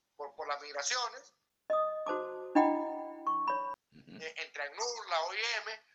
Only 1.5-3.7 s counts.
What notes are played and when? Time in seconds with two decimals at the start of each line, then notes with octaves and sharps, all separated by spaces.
1.70 D#5 D#6
2.06 F#4 C5 A5 D6
2.55 D4 E4 D#5 F#5 G5 B5
3.27 C#6
3.48 C#5 B5